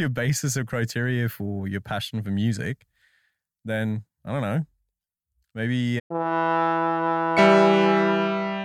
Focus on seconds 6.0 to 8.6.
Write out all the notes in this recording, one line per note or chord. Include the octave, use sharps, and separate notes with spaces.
E3
G3 E5 C#7